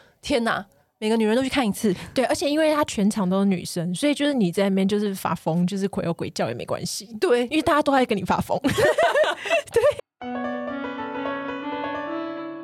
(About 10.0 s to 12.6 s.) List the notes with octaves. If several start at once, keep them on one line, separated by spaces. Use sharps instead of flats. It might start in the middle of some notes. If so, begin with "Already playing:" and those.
B3 F#5
C#5
D5
C#4 D5
B4
A4
C#4 B4
C#5
B4
D4
B4
C#5
D5
E4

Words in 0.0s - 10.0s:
天哪！每个女人都去看一次，对，而且因为她全场都是女生，所以就是你在那边就是发疯，就是鬼吼鬼叫也没关系，对，因为大家都在跟你发疯， 对，